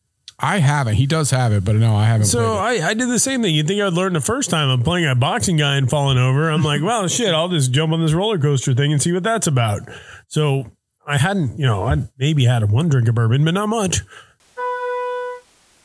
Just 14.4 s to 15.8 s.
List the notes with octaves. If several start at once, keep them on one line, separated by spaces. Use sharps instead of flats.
B4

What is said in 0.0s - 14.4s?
I haven't. He does have it, but no, I haven't. So I, I did the same thing. You'd think I'd learn the first time I'm playing a boxing guy and falling over. I'm like, well, shit, I'll just jump on this roller coaster thing and see what that's about. So I hadn't, you know, I maybe had one drink of bourbon, but not much.